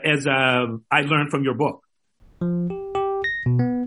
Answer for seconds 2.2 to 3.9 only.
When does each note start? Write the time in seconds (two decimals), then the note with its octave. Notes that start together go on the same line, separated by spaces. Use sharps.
2.41 F3
2.70 G4
2.95 G4
3.24 A#6
3.46 B2
3.59 B3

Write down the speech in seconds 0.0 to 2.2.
as uh, I learned from your book.